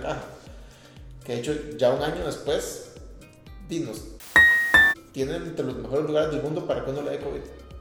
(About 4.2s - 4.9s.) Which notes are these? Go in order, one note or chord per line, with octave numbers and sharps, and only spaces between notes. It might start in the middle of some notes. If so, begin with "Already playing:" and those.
A#6
A6